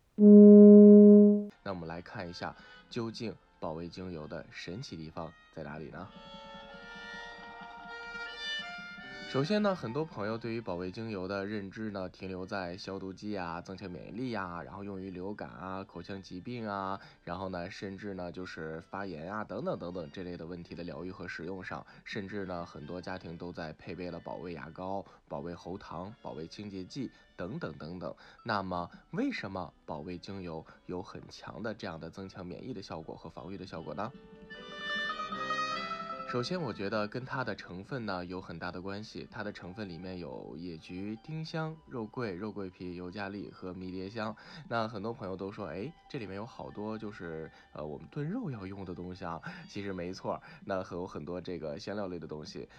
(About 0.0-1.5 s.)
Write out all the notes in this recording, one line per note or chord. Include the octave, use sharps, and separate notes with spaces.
G#3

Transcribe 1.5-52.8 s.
那我们来看一下，究竟保卫精油的神奇地方在哪里呢？首先呢，很多朋友对于保卫精油的认知呢，停留在消毒剂啊、增强免疫力呀，然后用于流感啊、口腔疾病啊，然后呢，甚至呢就是发炎啊等等等等这类的问题的疗愈和使用上，甚至呢，很多家庭都在配备了保卫牙膏、保卫喉糖、保卫清洁剂等等等等。那么，为什么保卫精油有很强的这样的增强免疫的效果和防御的效果呢？首先，我觉得跟它的成分呢有很大的关系。它的成分里面有野菊、丁香、肉桂、肉桂皮、尤加利和迷迭香。那很多朋友都说，哎，这里面有好多就是呃我们炖肉要用的东西啊。其实没错，那还有很多这个香料类的东西。